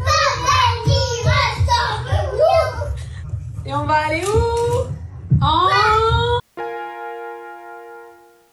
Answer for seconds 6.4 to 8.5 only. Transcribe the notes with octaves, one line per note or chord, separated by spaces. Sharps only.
F4 A#4 G#5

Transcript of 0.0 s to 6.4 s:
Digne. Et on va aller où En,